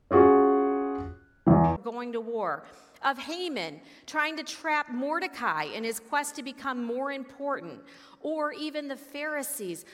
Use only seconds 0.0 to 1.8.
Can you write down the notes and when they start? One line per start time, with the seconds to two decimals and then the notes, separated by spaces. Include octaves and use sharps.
0.11 C#4 F4 F#4 G#4
1.46 E2 E3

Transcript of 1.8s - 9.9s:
going to war, of Haman trying to trap Mordecai in his quest to become more important, or even the Pharisees